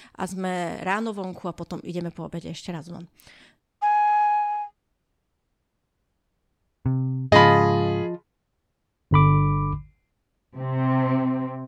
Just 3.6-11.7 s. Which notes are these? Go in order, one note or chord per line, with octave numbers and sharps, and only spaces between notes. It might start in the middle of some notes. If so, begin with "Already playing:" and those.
G#5
C3
G#2 C#3 F3 F4 G#4 D#5 B5
G1 D3 B5 D6
C3 C4